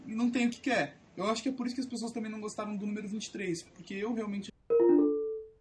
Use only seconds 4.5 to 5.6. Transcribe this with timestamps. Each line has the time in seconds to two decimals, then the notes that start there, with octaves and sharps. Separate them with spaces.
4.70 A#4
4.80 F4
4.89 D4
4.99 A4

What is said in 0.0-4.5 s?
e não tem o que quer. Eu acho que é por isso que as pessoas também não gostaram do número 23, porque eu realmente